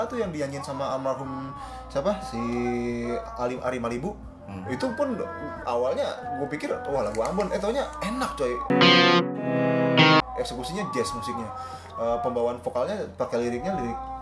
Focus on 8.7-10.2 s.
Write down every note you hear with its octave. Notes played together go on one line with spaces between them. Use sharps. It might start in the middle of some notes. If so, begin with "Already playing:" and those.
Already playing: C#3 F#3 B3
F3
C3 E3 G#3
D#3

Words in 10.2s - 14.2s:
eksekusinya jazz musiknya. Eh, pembawaan vokalnya pakai liriknya lirik